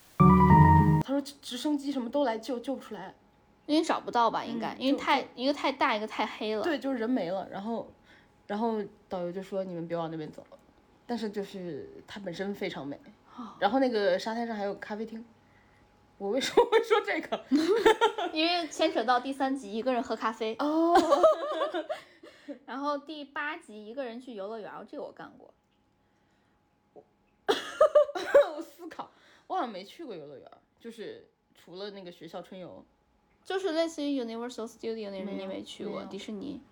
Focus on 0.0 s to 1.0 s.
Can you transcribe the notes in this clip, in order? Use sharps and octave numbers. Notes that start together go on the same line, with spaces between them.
D#2 D3 F#3 D6
B5
B5
F2 D#3 G#3 A#5
A#5
D#3 G#3